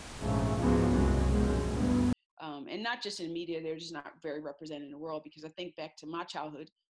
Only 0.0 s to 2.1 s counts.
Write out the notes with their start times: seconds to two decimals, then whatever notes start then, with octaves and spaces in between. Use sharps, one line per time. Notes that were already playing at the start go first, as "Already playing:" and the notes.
0.20 A#1 G#2 C#3 A3
0.59 C#2 G#2 F3 F#3 G#3 B3
0.90 C2 F#2 C#3 F#3 G#3
1.29 A#1 F#2 B2 G#3
1.73 D2 G2 B3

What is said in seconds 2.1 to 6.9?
um, and not just in media. They're just not very represented in the world because I think back to my childhood